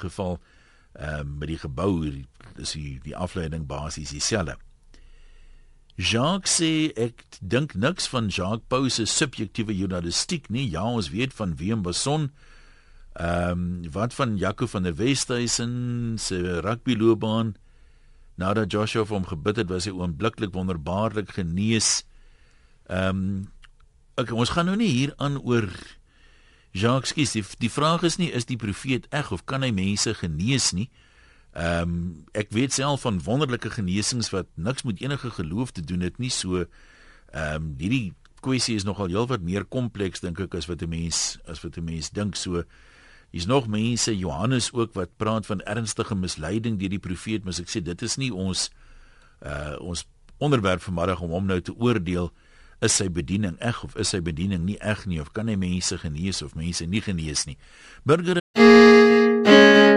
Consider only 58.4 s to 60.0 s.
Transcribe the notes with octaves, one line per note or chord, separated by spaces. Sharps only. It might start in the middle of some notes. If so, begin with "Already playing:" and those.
A#3 G#4
G#3 C#4